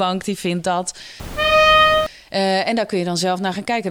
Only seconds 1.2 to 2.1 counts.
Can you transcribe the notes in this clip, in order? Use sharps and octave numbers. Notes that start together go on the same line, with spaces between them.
D#5